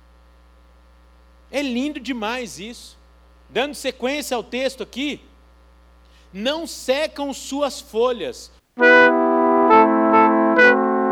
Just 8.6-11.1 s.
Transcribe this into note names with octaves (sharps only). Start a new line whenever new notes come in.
B3 E4 G4 B4
A3 C4 E4 A4
A4
A3 C4 F#4 B4